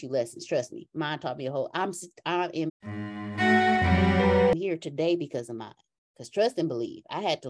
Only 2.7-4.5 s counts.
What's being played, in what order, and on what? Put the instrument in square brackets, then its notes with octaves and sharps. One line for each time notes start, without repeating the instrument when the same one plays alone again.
[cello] G#2
A3 F#4
[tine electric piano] F2 [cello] F#3 G3
[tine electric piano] B4 A#5